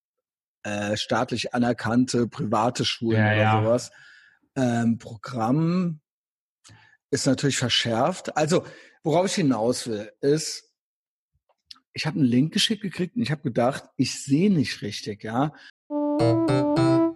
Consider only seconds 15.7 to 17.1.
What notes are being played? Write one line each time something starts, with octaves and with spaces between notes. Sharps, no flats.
D4
A#2 E4
C3 D4
C3 E4